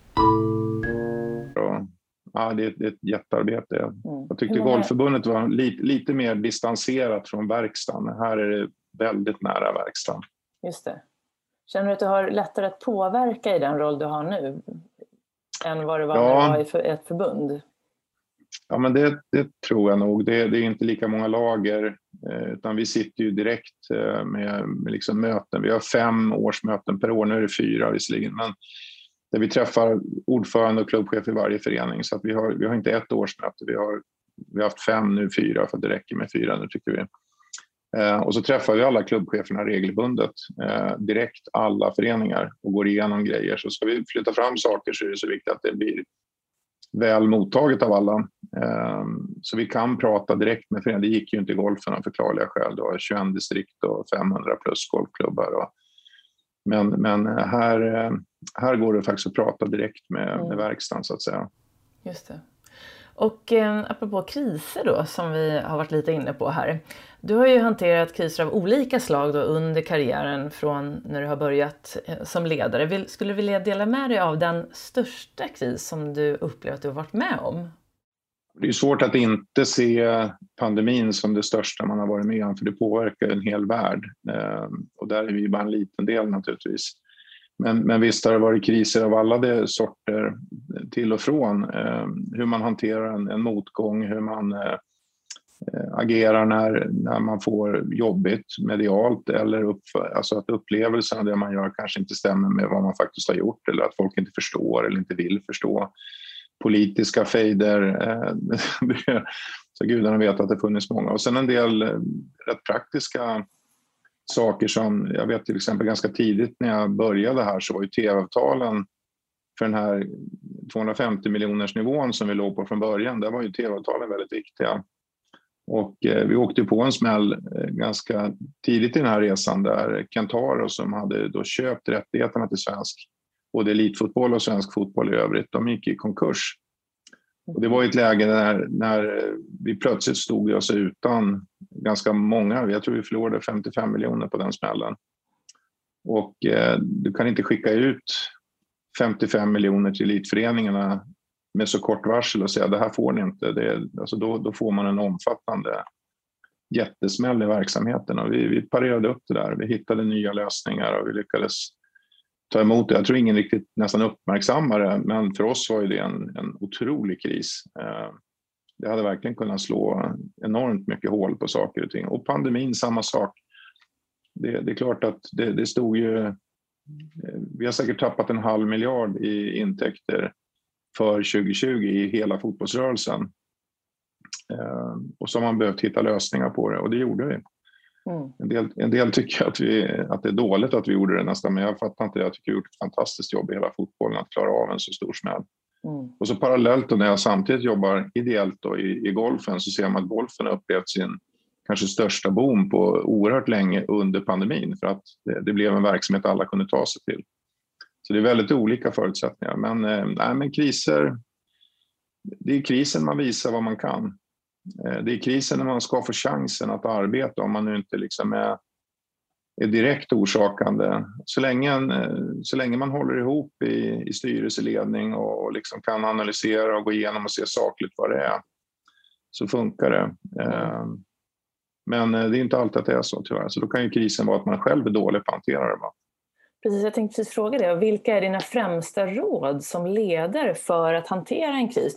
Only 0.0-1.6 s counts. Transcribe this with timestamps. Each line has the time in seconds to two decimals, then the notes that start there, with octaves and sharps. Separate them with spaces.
0.17 A2 C3 E4 A4 B5 D6
0.83 A#2 C#3 G#6